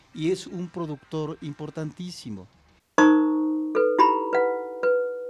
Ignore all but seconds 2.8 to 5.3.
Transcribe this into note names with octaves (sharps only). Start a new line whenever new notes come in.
D#4 A#4 C5 A#5 C#6 D#6
A4 B4
E4 G4 A#5 B5
B4 F#5
B4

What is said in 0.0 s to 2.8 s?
y es un productor importantísimo.